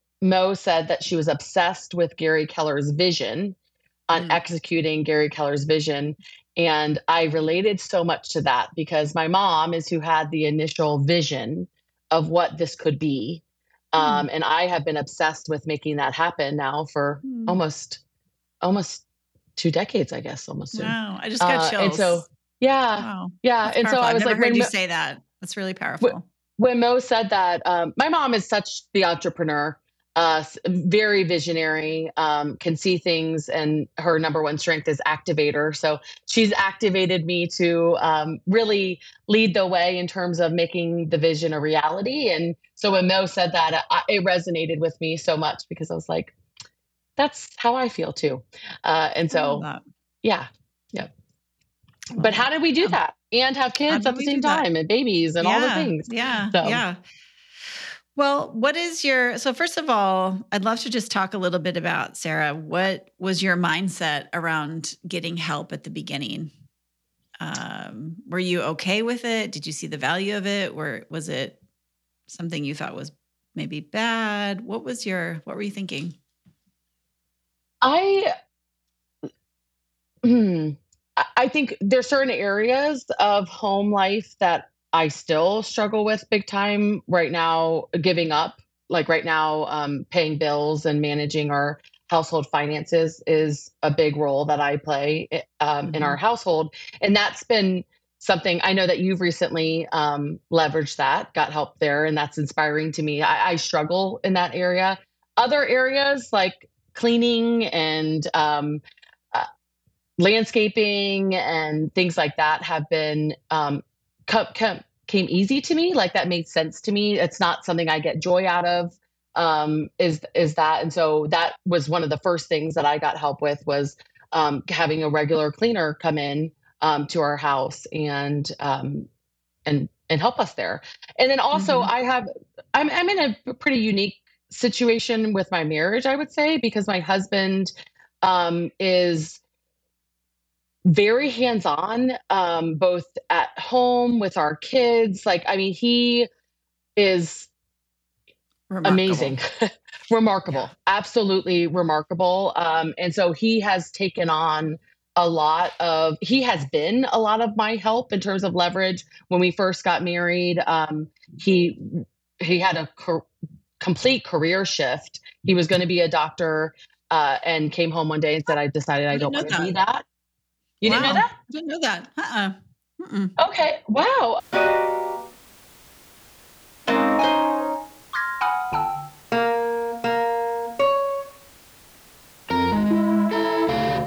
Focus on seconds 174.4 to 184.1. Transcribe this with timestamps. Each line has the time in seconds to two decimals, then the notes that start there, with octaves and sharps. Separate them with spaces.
174.53 A#3 F#4 G4 B4 D5 D#5
176.87 G#3 A#3 C4 C#4 D#4
177.19 C5 D#5 G#5
178.13 C6 D6 F6 G#6 A#6
178.41 F#5 G#5 B5 D#6 F6
178.72 G1 G5 A5 E6
179.32 A#3
180.04 A#3
180.79 C#5
182.50 F2 A#4 A#5
182.72 G#1 G#3
182.91 E4
183.31 A4 A#5
183.69 D2 C#3 A4 F5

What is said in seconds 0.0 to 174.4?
Mo said that she was obsessed with Gary Keller's vision on mm. executing Gary Keller's vision. And I related so much to that because my mom is who had the initial vision of what this could be. Mm. Um, and I have been obsessed with making that happen now for mm. almost almost two decades, I guess, almost. Wow, I just got uh, chills. And so, yeah, wow. yeah. That's and powerful. so I was I've never like, heard you say that. That's really powerful. When, when Mo said that, um, my mom is such the entrepreneur uh, very visionary, um, can see things, and her number one strength is activator. So she's activated me to um, really lead the way in terms of making the vision a reality. And so when Mo said that, I, it resonated with me so much because I was like, that's how I feel too. Uh, and so, yeah, yeah. But how did we do that and have kids at the same time and babies and yeah, all the things? Yeah, so. yeah. Well, what is your so first of all, I'd love to just talk a little bit about Sarah. What was your mindset around getting help at the beginning? Um, were you okay with it? Did you see the value of it? Or was it something you thought was maybe bad? What was your what were you thinking? I hmm, I think there's certain areas of home life that I still struggle with big time right now, giving up. Like right now, um, paying bills and managing our household finances is a big role that I play um, mm-hmm. in our household. And that's been something I know that you've recently um, leveraged that, got help there, and that's inspiring to me. I, I struggle in that area. Other areas like cleaning and um, uh, landscaping and things like that have been um, came easy to me. Like that made sense to me. It's not something I get joy out of. Um, is is that? And so that was one of the first things that I got help with was um, having a regular cleaner come in um, to our house and um, and and help us there. And then also mm-hmm. I have I'm I'm in a pretty unique situation with my marriage, I would say, because my husband um, is very hands on, um, both at home with our kids. Like, I mean, he is remarkable. amazing, remarkable, yeah. absolutely remarkable. Um, and so he has taken on a lot of, he has been a lot of my help in terms of leverage. When we first got married, um, he he had a co- complete career shift. He was going to be a doctor. Uh, and came home one day and said, "I decided I, I don't want to be that." You wow. didn't know that? I didn't know that. Uh-uh. Mm-mm. Okay. Wow.